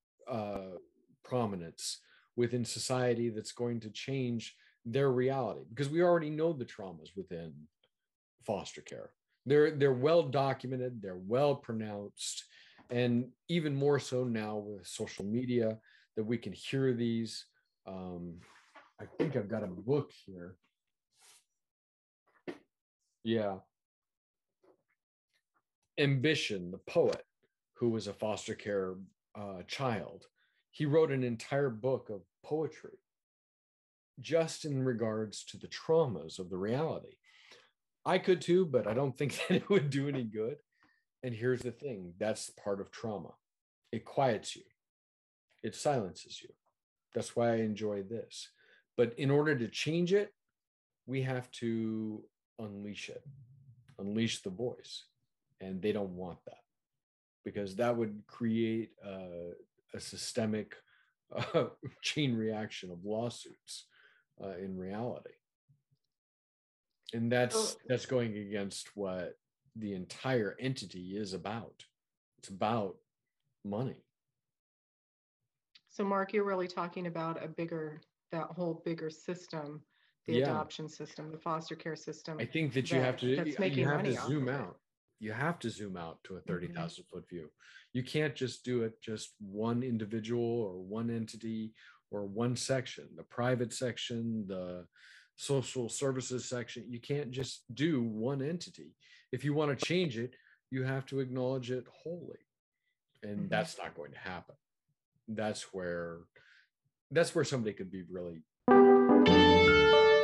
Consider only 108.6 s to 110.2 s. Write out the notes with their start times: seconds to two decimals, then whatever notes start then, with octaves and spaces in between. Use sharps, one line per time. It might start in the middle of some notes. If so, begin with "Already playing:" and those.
108.68 B3 G4
109.09 B3 D4 G#4
109.27 F2 F#3 D4 A4
109.65 D2 F6
109.93 D5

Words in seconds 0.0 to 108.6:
uh, prominence within society that's going to change their reality because we already know the traumas within foster care. They're they're well documented they're well pronounced and even more so now with social media that we can hear these. Um, I think I've got a book here. Yeah. Ambition, the poet, who was a foster care uh, child, he wrote an entire book of poetry just in regards to the traumas of the reality. I could too, but I don't think that it would do any good. And here's the thing that's part of trauma it quiets you, it silences you. That's why I enjoy this. But in order to change it, we have to unleash it, unleash the voice. And they don't want that because that would create a, a systemic uh, chain reaction of lawsuits uh, in reality. And that's that's going against what the entire entity is about. It's about money. So, Mark, you're really talking about a bigger that whole bigger system, the yeah. adoption system, the foster care system. I think that you that, have to that's making you have money to zoom out. You have to zoom out to a 30,000 mm-hmm. foot view. You can't just do it just one individual or one entity or one section, the private section, the social services section. You can't just do one entity. If you want to change it, you have to acknowledge it wholly. And mm-hmm. that's not going to happen. That's where that's where somebody could be really